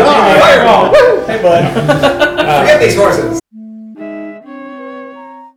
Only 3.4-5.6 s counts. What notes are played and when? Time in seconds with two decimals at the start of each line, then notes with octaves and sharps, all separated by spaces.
3.52 A3
3.96 G#3 D#4 E5
4.44 C4 D4 C#5
4.78 B4
5.15 A#5